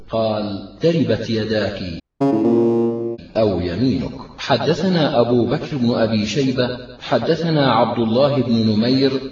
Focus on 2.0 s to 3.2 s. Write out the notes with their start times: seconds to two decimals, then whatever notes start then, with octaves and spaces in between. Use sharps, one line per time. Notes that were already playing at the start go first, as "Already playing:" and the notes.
2.21 C#3
2.33 A2
2.44 A#2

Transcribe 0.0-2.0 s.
قال تربت يداك